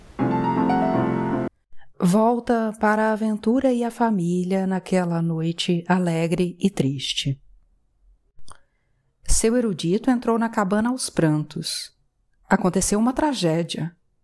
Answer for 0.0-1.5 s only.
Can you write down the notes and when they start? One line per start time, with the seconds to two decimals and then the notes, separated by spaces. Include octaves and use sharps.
0.19 C2 C3 F3 A3 G#5
0.31 A5
0.44 A#5
0.56 C2 C3 F3 A3 A5
0.69 F#5
0.82 E5
0.93 C2 C3 F3 A3
1.32 C3 F3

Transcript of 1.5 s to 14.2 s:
Volta para a aventura e a família naquela noite alegre e triste. Seu erudito entrou na cabana aos prantos. Aconteceu uma tragédia.